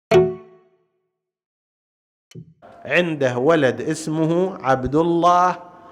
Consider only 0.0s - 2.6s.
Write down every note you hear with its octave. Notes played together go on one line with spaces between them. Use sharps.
A3 F#4